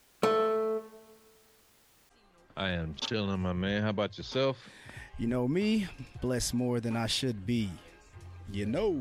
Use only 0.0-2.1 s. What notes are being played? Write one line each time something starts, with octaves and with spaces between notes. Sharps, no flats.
A3